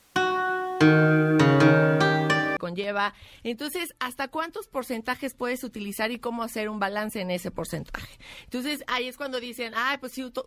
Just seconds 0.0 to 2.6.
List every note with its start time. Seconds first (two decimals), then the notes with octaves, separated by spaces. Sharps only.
0.16 F#4
0.80 D#3
1.39 C#3
1.60 D#3
2.00 G4
2.30 D5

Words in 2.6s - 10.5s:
conlleva. Entonces, ¿hasta cuántos porcentajes puedes utilizar y cómo hacer un balance en ese porcentaje? Entonces ahí es cuando dicen, ay, pues sí,